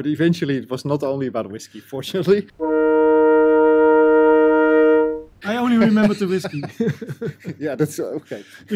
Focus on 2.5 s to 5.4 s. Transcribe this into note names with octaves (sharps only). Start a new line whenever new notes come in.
D#4 A#4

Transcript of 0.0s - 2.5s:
but eventually it was not only about whiskey, fortunately.